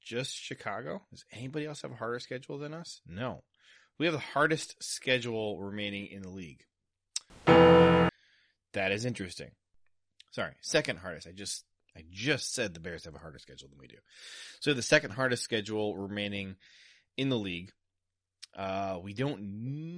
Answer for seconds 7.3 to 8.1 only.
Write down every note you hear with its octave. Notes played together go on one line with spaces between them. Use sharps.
F1 F2 E3 B3 B4